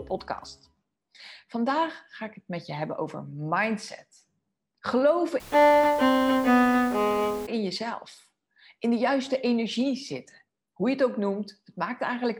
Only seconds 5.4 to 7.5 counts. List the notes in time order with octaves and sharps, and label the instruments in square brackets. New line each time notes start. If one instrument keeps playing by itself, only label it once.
[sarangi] D4
C4
B3
G#3